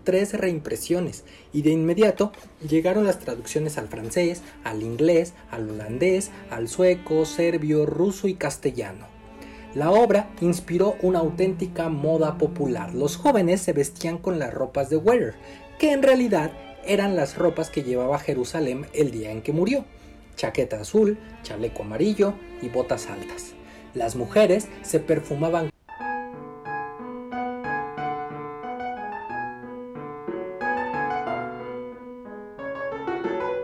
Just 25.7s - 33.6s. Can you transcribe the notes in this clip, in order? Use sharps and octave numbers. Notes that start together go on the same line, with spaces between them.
A5
B3 G#5
D3
D3 G#5
B3
B3 F#5
D3 G#5
D3 F#5
D3
B3 F#5
F#5
G#3 G#5
A5
B2 G#5
B3
D3
F#3
B3 G#5
A5
D3 G#5
F#5
B2 F5
B3
B3
G#3
C#3 C#5
C#5
C#3 A4
F#4
F#3 A4
B4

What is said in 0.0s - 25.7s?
tres reimpresiones y de inmediato llegaron las traducciones al francés, al inglés, al holandés, al sueco, serbio, ruso y castellano. La obra inspiró una auténtica moda popular. Los jóvenes se vestían con las ropas de Wetter, que en realidad eran las ropas que llevaba Jerusalén el día en que murió. Chaqueta azul, chaleco amarillo y botas altas. Las mujeres se perfumaban